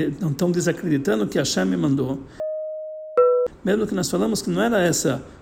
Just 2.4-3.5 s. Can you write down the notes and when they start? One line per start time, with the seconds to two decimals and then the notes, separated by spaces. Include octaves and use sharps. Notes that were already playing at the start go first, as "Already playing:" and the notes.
Already playing: D#5
3.17 B4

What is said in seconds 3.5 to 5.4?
mesmo que nós falamos que não era essa